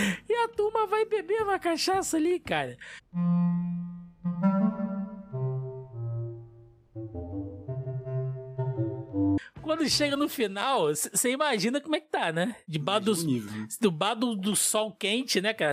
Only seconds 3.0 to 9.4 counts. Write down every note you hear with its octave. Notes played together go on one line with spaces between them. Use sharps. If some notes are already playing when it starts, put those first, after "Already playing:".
F3
F3
G3
A3
G3
C3
A#2
A2
F2
G2
C3
C3
C3
C3
A2
G2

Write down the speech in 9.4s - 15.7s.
Quando chega no final, você imagina como é que tá, né? Do, Mesmo nível, né? do, bar do, do sol quente, né, cara?